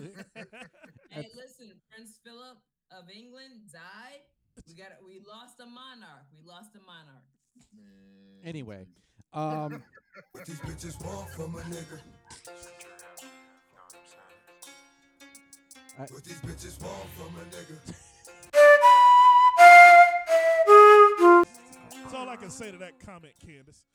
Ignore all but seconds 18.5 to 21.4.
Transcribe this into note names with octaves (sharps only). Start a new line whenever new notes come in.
D5
B5
F5
E5
G#4
F4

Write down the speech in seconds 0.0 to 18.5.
Hey, listen, Prince Philip of England died. We got we lost a monarch. We lost a monarch. Man, Anyway. um, What these bitches want from a nigga? I- What these bitches want from a nigga?